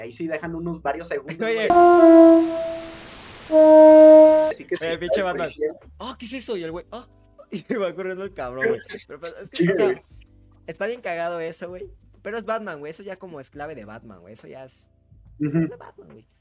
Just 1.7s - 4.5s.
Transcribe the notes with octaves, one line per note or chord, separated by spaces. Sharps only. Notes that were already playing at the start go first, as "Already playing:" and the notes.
Already playing: F4
E4
D#4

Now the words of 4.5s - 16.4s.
Así que oye, sí, pinche güey, Batman. sí, ah, ¿qué es eso? Y el güey, ah, y se va corriendo el cabrón, güey. Pero, pero es que, Sí, o sea, güey. está bien cagado eso, güey. Pero es Batman, güey. Eso ya como es clave de Batman, güey. Eso ya es, Ujú. es de Batman, güey.